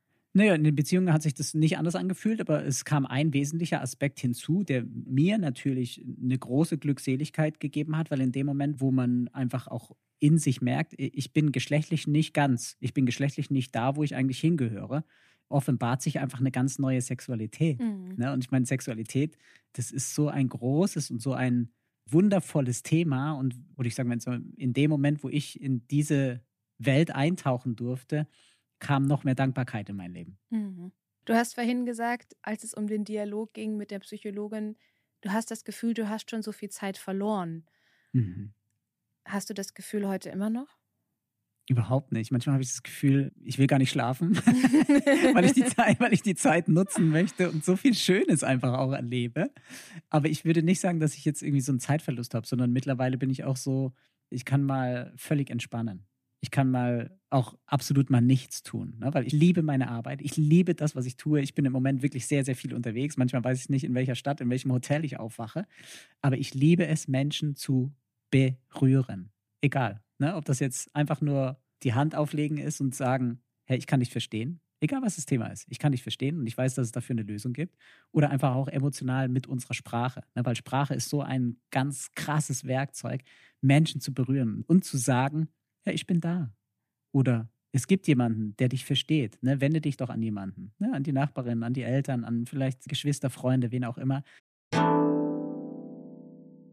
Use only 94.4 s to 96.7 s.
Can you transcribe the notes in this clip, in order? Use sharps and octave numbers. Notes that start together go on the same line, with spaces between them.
E3 G3 A3 B3 C4 D4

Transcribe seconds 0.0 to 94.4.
Naja, in den Beziehungen hat sich das nicht anders angefühlt, aber es kam ein wesentlicher Aspekt hinzu, der mir natürlich eine große Glückseligkeit gegeben hat, weil in dem Moment, wo man einfach auch in sich merkt, ich bin geschlechtlich nicht ganz, ich bin geschlechtlich nicht da, wo ich eigentlich hingehöre, offenbart sich einfach eine ganz neue Sexualität. Mhm. Ne? Und ich meine, Sexualität, das ist so ein großes und so ein wundervolles Thema. Und, oder ich sage mal, in dem Moment, wo ich in diese Welt eintauchen durfte, kam noch mehr Dankbarkeit in mein Leben. Mhm. Du hast vorhin gesagt, als es um den Dialog ging mit der Psychologin, du hast das Gefühl, du hast schon so viel Zeit verloren. Mhm. Hast du das Gefühl heute immer noch? Überhaupt nicht. Manchmal habe ich das Gefühl, ich will gar nicht schlafen, weil ich die Zeit, weil ich die Zeit nutzen möchte und so viel Schönes einfach auch erlebe. Aber ich würde nicht sagen, dass ich jetzt irgendwie so einen Zeitverlust habe, sondern mittlerweile bin ich auch so, ich kann mal völlig entspannen ich kann mal auch absolut mal nichts tun, ne? weil ich liebe meine Arbeit, ich liebe das, was ich tue. Ich bin im Moment wirklich sehr, sehr viel unterwegs. Manchmal weiß ich nicht, in welcher Stadt, in welchem Hotel ich aufwache, aber ich liebe es, Menschen zu berühren. Egal, ne? ob das jetzt einfach nur die Hand auflegen ist und sagen, hey, ich kann dich verstehen. Egal, was das Thema ist. Ich kann dich verstehen und ich weiß, dass es dafür eine Lösung gibt. Oder einfach auch emotional mit unserer Sprache. Ne? Weil Sprache ist so ein ganz krasses Werkzeug, Menschen zu berühren und zu sagen, ja, ich bin da. Oder es gibt jemanden, der dich versteht. Ne? Wende dich doch an jemanden, ne? an die Nachbarin, an die Eltern, an vielleicht Geschwister, Freunde, wen auch immer.